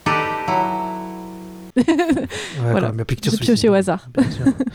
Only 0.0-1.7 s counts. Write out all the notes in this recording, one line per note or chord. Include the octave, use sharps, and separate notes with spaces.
D#4 G4 A4 B4 D5 D#5
F#3 E4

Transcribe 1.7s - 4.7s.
Ouais, Voilà. Pictures J'ai pioché Suicide. au hasard.